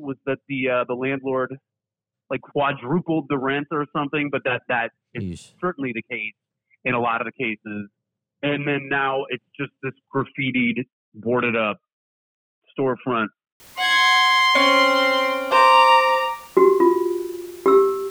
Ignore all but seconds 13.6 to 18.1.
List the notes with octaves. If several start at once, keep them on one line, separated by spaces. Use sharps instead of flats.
F#5 C6 G#6
C4 C#4
C5 A#5 D6
F#4 G4
F4
G4 E6